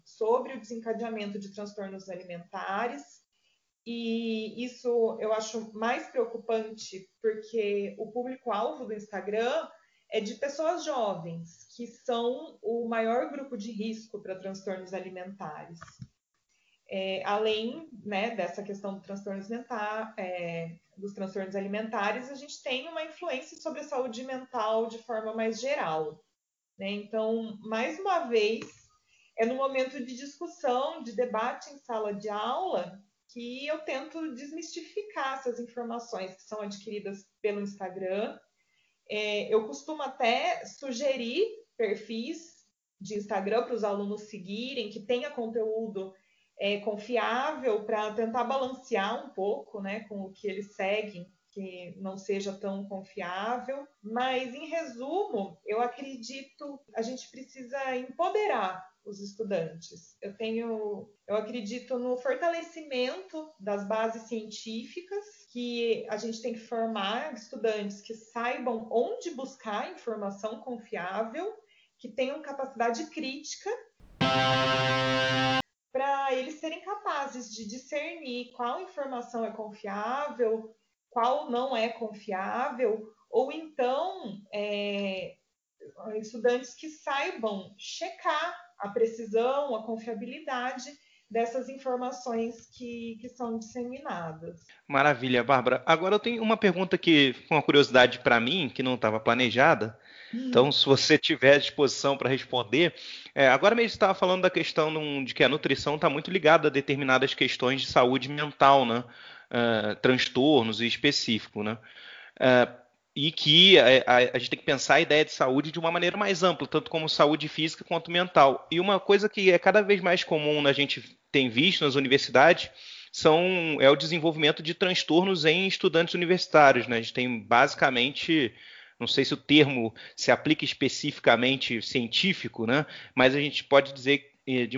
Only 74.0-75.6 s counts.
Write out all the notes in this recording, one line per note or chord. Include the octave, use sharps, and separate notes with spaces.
C4 E5